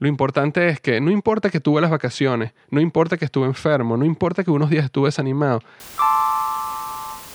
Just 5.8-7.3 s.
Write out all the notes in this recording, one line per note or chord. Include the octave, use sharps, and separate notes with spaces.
A5 C6 D6 E6